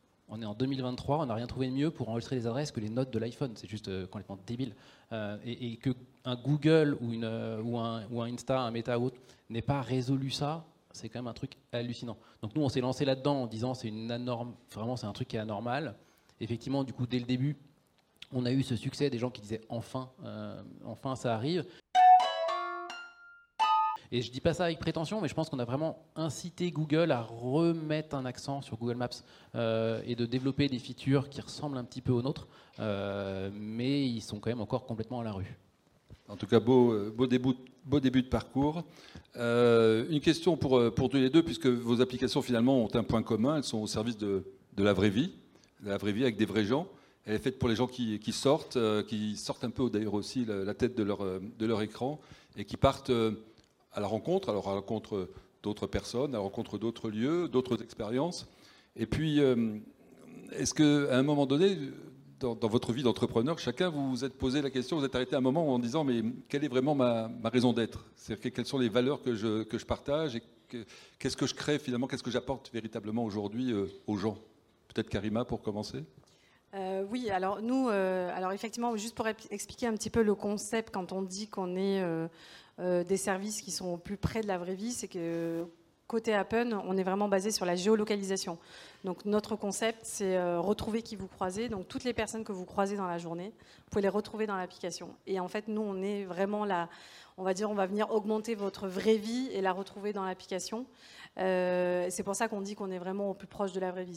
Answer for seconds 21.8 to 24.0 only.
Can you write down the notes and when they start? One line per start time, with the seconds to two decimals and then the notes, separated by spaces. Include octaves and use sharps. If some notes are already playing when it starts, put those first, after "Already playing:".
21.95 F#5 G5 A5
22.20 C#5 E5 F5 B5
22.48 F4 C#6 D6 E6
22.90 F6
23.59 A5 B5 D#6